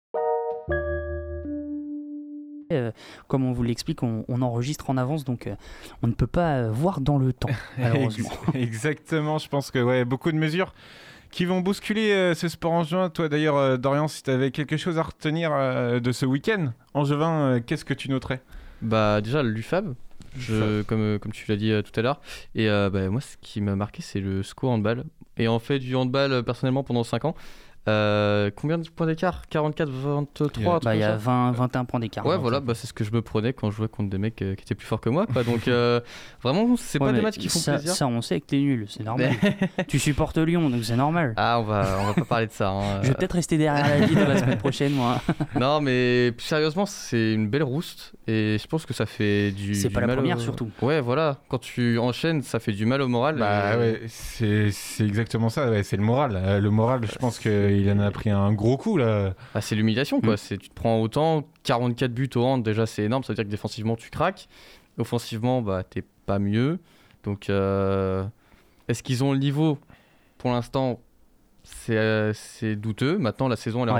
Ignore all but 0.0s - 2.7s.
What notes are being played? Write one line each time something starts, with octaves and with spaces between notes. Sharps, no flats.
A#4 D#5 F#5 A#5
D#2 F4 D5 G#6
D4